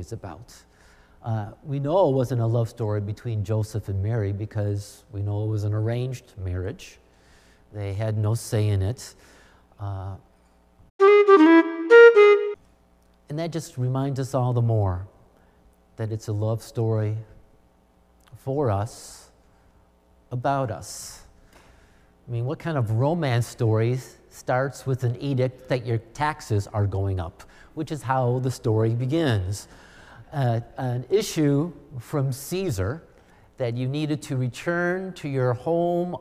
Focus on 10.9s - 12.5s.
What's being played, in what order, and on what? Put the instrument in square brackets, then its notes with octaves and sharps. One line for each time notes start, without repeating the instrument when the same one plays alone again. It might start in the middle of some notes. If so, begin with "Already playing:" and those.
[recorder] G4
G#4
G4
D#4
E4
A#4
G#4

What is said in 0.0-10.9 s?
is about. Uh, we know it wasn't a love story between Joseph and Mary because we know it was an arranged marriage. They had no say in it. Uh,